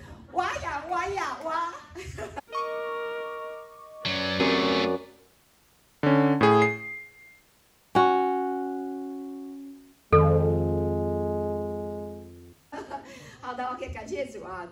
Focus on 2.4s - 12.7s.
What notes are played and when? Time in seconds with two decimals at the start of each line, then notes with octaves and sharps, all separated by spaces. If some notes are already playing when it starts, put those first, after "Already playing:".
2.52 A#4 D#5 C#6 D6
4.06 F#2 F#3 B4 D5
4.40 F#2 A3 C4 G4 G#4
6.03 D3 C#4
6.41 A2 G#4
6.62 C7
7.95 C#4 F#4
10.13 F2 D#3 G#3 A4